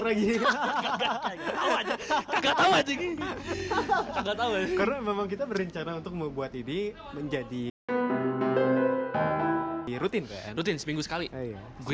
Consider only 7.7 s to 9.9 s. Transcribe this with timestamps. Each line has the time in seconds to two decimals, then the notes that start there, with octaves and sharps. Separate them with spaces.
7.89 B3
8.10 C3
8.41 C3
8.56 C5
8.76 B4
9.14 D#2
9.39 E4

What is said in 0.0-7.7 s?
lagi. Kagak tahu aja. Kagak tahu aja. Kagak tahu aja. Karena memang kita berencana untuk membuat ini menjadi